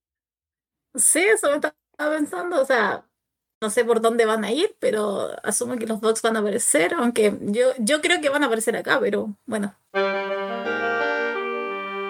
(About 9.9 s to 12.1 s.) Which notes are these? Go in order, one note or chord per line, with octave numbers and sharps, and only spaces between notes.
G3
G3
G3
A#3
G#2 G4 A#4
A#3
D4
A#3
A#3 G4
D4
G3
G3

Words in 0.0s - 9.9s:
Sí, eso me estaba pensando, o sea, no sé por dónde van a ir, pero asumo que los Bucks van a aparecer, aunque yo, yo creo que van a aparecer acá, pero bueno,